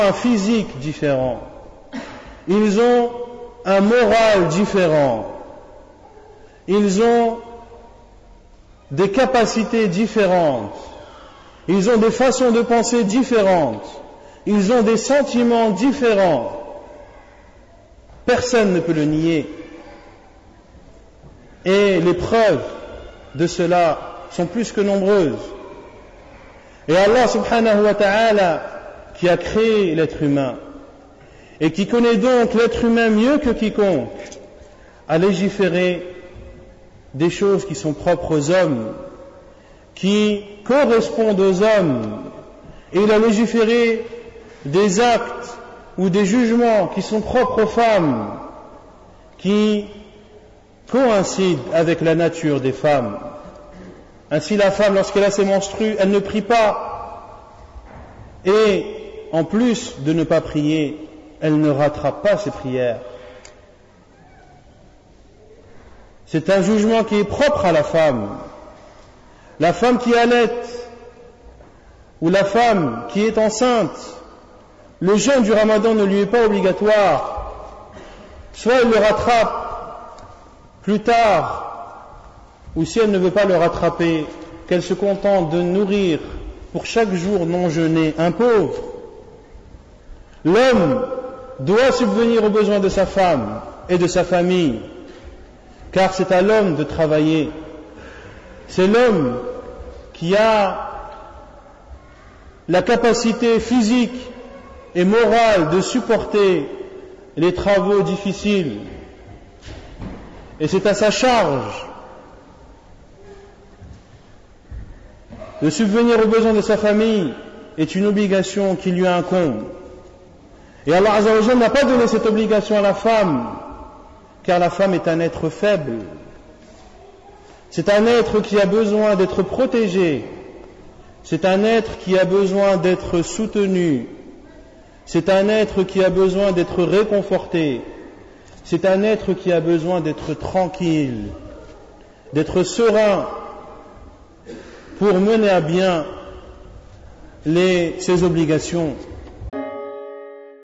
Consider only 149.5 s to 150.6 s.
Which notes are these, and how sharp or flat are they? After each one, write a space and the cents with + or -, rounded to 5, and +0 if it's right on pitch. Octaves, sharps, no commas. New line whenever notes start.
C#4 +40 G#4 +0 D#5 +0